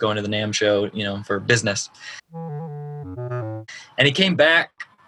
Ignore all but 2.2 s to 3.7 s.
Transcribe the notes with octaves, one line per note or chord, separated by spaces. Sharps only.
E3
D3
E3
D3
F#2
B2
B2
A2